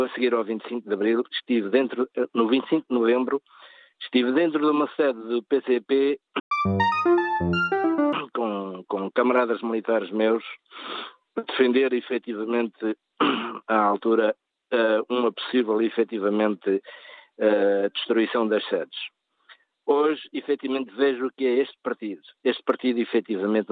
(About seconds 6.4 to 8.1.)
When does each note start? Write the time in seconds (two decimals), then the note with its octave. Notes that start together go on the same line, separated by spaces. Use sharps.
6.51 D6
6.65 G2
6.80 A#5
6.92 D#6
7.05 F4
7.18 A5
7.40 F2
7.53 F6
7.72 G4
7.84 E4
7.98 D4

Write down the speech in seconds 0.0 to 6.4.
a seguir ao 25 de Abril estive dentro, no 25 de Novembro, estive dentro de uma sede do PCP